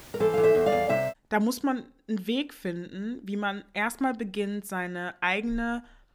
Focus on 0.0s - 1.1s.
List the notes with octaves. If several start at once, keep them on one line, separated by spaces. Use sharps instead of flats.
A#4
E3 A4 C5
E3 F5
C5 E5
E2
D5 F5
E2
C3 C5 E5